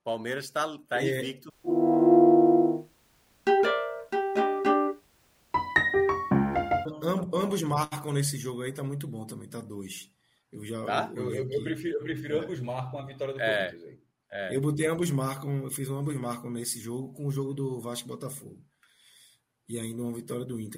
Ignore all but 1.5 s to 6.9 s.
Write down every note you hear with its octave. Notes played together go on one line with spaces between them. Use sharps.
D#3 B3 E4 F4
G4
A#4 C5 D5 E5
G4
D4 F4 G4 D#5
D4 G4
B5
A#6
G4
C#6
C#2
F5
F5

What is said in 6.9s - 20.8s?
No... Ambos marcam nesse jogo aí, tá muito bom também, tá dois. Eu já. Tá? Eu, eu, eu, prefiro, eu prefiro ambos marcam a vitória do é. Corinthians aí. É. Eu botei ambos marcam, eu fiz um ambos marcam nesse jogo com o jogo do Vasco Botafogo. E ainda uma vitória do Inter.